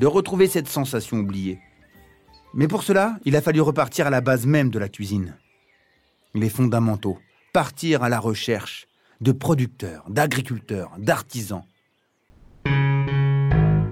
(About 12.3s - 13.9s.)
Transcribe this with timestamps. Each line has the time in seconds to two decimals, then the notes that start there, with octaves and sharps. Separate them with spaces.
12.65 C#3
13.07 C#3
13.51 G#1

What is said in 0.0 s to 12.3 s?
de retrouver cette sensation oubliée. Mais pour cela, il a fallu repartir à la base même de la cuisine. Les fondamentaux. Partir à la recherche de producteurs, d'agriculteurs, d'artisans.